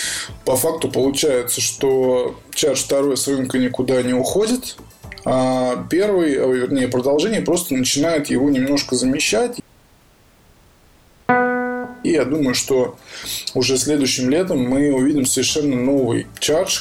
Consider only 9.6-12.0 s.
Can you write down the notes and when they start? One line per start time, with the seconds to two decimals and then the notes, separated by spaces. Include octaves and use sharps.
11.29 B3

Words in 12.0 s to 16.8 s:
И я думаю, что уже следующим летом мы увидим совершенно новый чардж.